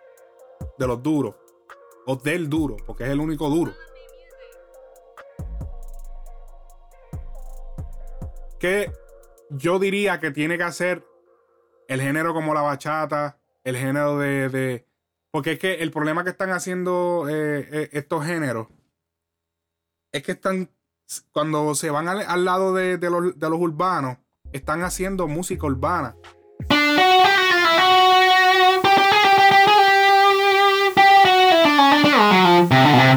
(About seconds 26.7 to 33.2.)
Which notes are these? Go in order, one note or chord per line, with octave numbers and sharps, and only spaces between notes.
D4
F#4
G4
F#4
F4
E4
F#4
G4
G4
G#4
G4
G4
G4
G#4
G4
G4
F#4
E4
D4
C#4
D4
D4
G#3
F#3
F3
C3
D3
B2
C3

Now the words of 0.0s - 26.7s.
De los duros. O del duro, porque es el único duro. que yo diría que tiene que hacer el género como la bachata, el género de... de- porque es que el problema que están haciendo eh, eh, estos géneros es que están, cuando se van al, al lado de, de los, de los urbanos, están haciendo música urbana.